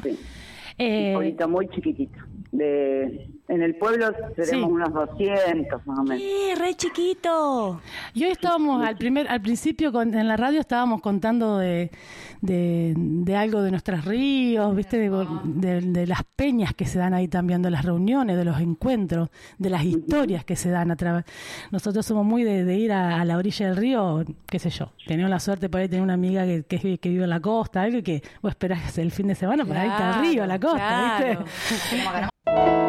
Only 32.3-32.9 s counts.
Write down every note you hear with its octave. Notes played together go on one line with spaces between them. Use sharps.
E3 A3 D#4 E5
F#5
E4 E5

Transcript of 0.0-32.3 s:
Sí. Eh, Un pueblito muy chiquitito. De, en el pueblo seremos Sí. unos 200 más o menos. ¡Eh, re chiquito! Y hoy estábamos al primer, al principio con- en la radio estábamos contando de, de, de algo de nuestros ríos, viste, de, de- de las peñas que se dan ahí también, de las reuniones, de los encuentros, de las historias que se dan a través. Nosotros somos muy de, de ir a, a la orilla del río, qué sé yo. Tenemos la suerte por ahí de tener una amiga que, que, que vive en la costa, algo que vos esperás el fin de semana para irte al Claro, río, a la costa, claro. ¿viste?